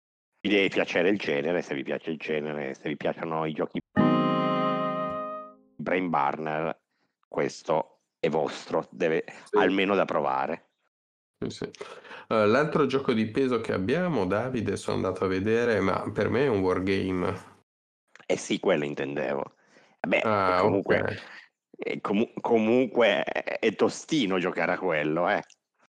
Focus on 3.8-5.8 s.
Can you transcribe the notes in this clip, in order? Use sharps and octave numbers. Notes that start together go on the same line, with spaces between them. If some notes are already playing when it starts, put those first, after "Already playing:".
D#3 F#3 G#3 B3 C4 D#4 D#5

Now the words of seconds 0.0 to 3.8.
vi deve piacere il genere, se vi piace il genere, se vi piacciono i giochi